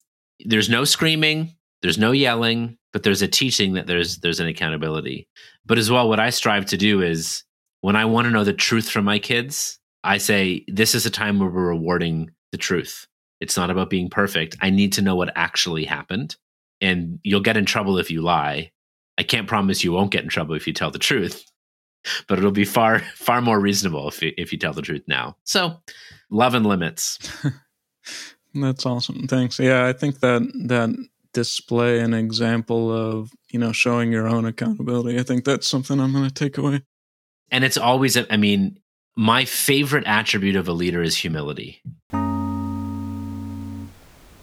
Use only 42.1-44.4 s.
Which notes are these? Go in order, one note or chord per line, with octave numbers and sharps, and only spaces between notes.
F#2 A3 C#4 A#5 D#6